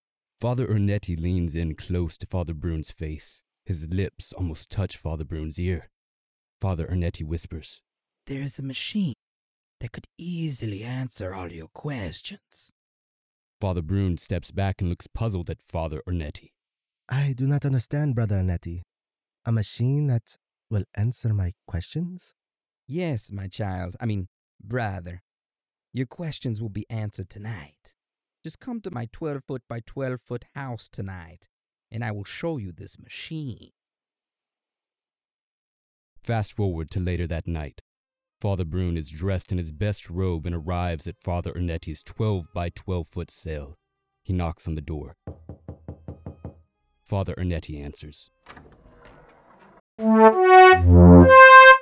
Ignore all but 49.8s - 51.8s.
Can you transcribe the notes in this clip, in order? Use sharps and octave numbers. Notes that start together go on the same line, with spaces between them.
A3
F#4
F2
C5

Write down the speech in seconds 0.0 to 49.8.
Father Ernetti leans in close to Father Brune's face. His lips almost touch Father Brune's ear. Father Ernetti whispers, There is a machine that could easily answer all your questions. Father Brune steps back and looks puzzled at Father Ernetti. I do not understand, Brother Ernetti. A machine that will answer my questions? Yes, my child. I mean, brother. Your questions will be answered tonight. Just come to my 12 foot by 12 foot house tonight, and I will show you this machine. Fast forward to later that night. Father Brune is dressed in his best robe and arrives at Father Ernetti's 12 by 12 foot cell. He knocks on the door. Father Ernetti answers.